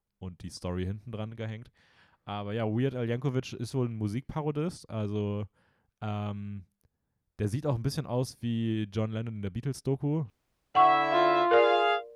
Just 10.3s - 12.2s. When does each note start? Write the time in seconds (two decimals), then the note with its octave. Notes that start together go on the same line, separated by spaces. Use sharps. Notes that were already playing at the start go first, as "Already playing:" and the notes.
10.75 D3 E4 E5 F#5 C#6
11.12 F4
11.51 G#4 A#4 D5 F5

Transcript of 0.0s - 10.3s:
und die Story hinten dran gehängt. Aber ja, Weird Al Yankovic ist wohl ein Musikparodist, also ähm, der sieht auch ein bisschen aus wie John Lennon in der Beatles-Doku